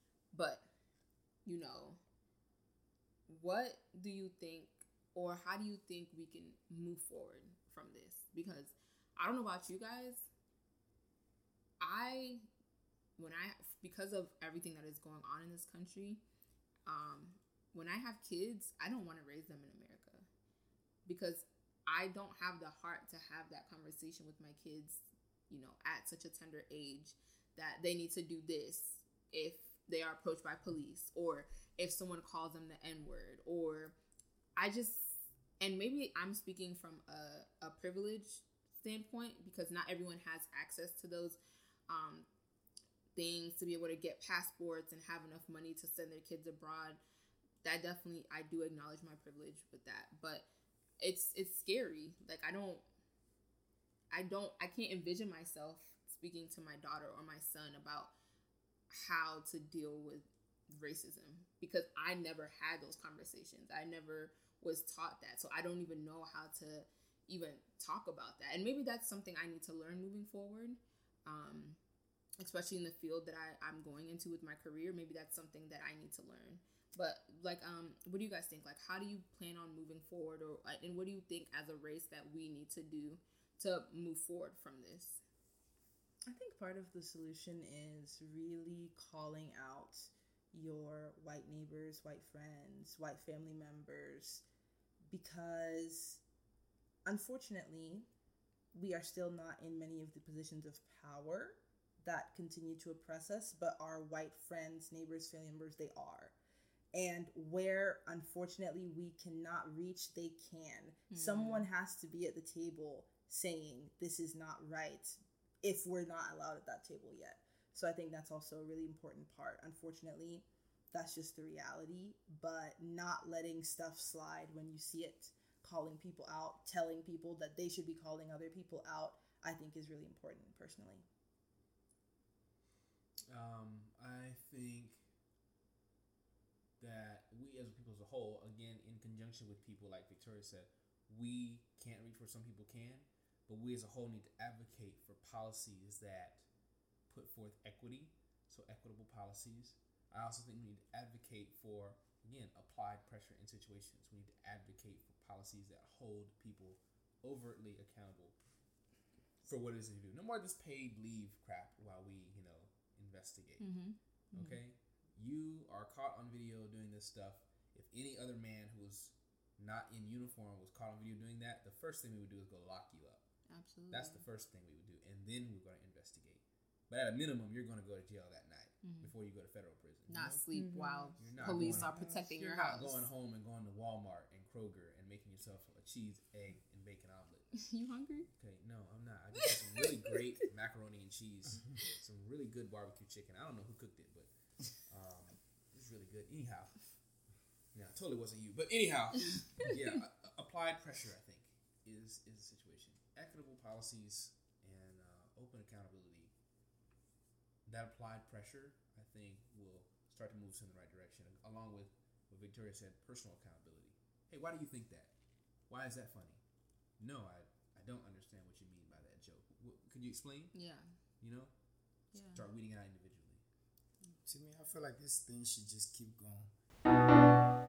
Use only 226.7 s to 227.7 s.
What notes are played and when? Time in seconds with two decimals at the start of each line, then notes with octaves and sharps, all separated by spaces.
226.85 B2 D#4
227.08 B2 D4